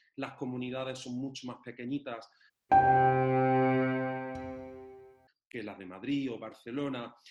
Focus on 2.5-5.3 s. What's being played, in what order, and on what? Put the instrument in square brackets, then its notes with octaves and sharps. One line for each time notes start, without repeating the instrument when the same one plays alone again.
[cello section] C3 [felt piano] G5